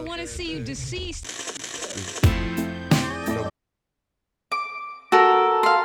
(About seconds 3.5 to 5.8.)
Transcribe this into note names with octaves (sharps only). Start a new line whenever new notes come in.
D6
F#4 A4 A#4
F5 C6